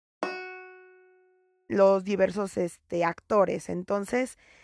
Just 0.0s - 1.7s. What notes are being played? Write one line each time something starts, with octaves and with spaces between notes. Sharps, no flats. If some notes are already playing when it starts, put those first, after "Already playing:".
F#4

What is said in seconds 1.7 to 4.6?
diversos este, actores. Entonces,